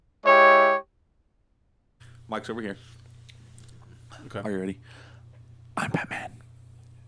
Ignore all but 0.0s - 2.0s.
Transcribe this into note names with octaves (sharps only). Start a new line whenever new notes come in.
G#3 E4 G4 C#5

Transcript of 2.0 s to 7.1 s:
Mike's over here. Okay. Are you ready? I'm Batman.